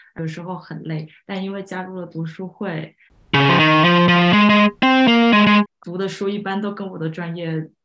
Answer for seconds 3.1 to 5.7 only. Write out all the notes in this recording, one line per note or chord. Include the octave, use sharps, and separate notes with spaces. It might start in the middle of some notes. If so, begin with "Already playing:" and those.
C#3
F3
D#3
F3
F3
G#3
G#3
C4
A#3
G#3
G#3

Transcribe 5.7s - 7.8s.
读的书一般都跟我的专业